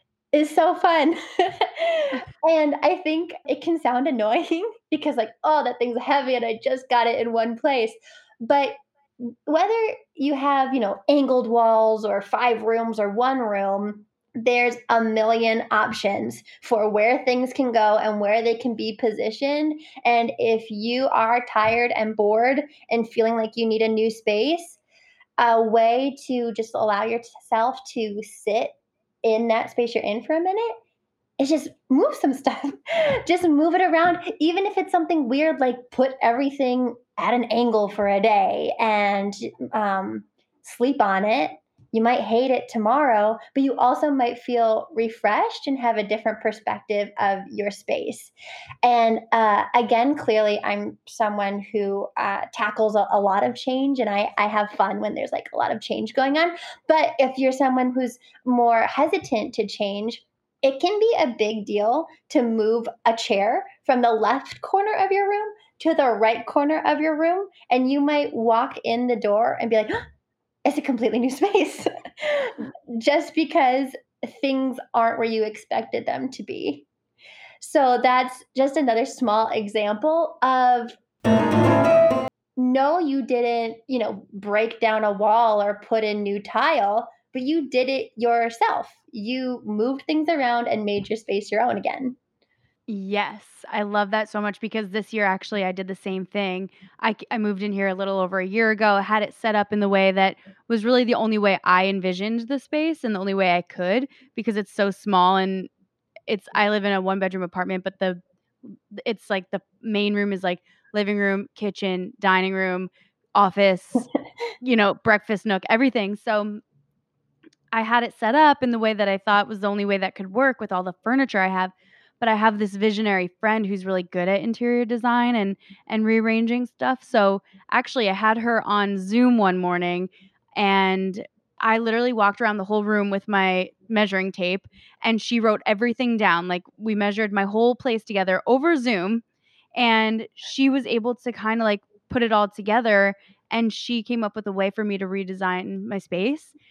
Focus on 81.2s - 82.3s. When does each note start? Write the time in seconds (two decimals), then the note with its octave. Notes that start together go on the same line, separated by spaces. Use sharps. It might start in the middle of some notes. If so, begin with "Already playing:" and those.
81.24 G#2 B2 A3 A#3 C4
81.37 G#3 D#4
81.51 D#2 A2 E3 D4 F4 F#4
81.63 D2 C4 C#4 E4
81.84 D#2 E4 D#5 E5
82.10 C4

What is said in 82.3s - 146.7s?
no, you didn't, you know, break down a wall or put in new tile, but you did it yourself. You moved things around and made your space your own again. Yes, I love that so much because this year actually I did the same thing. I, I moved in here a little over a year ago, I had it set up in the way that was really the only way I envisioned the space and the only way I could because it's so small and it's I live in a one bedroom apartment, but the it's like the main room is like living room, kitchen, dining room, office, you know, breakfast nook, everything. So I had it set up in the way that I thought was the only way that could work with all the furniture I have but I have this visionary friend who's really good at interior design and and rearranging stuff. So actually I had her on Zoom one morning and I literally walked around the whole room with my measuring tape and she wrote everything down. Like we measured my whole place together over Zoom and she was able to kind of like put it all together and she came up with a way for me to redesign my space